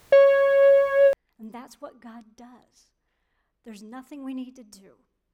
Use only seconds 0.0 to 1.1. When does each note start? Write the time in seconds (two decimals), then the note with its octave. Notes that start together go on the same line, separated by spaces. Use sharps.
0.12 C#5